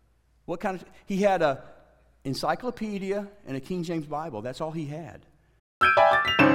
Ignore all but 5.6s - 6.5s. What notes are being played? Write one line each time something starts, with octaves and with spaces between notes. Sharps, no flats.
E6 F6 G6 G#6 D7 D#7
D5 E5 G5 G#5 B5
D6 A6
B6 F7
G#1 C#2 G#2 C#4 C6 E7